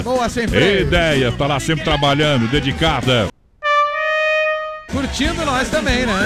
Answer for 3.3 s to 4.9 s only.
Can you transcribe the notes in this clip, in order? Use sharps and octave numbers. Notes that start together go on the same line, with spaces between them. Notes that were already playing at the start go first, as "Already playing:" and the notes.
D5
D#5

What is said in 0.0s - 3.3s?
Boa, Sem Freio. Ideia, tá lá sempre trabalhando, dedicada.